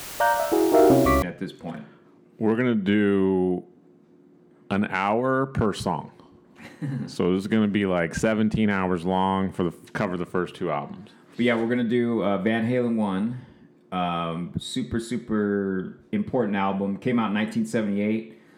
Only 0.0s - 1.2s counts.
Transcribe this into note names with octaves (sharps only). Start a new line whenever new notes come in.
D5 F5 A#5 F#6 G6
E5
E4 F#4 G#4
D#4 F#4 G4 A#4 E5 F5
C3 C#4 E4
C#2 C#4 C#6 D6 B6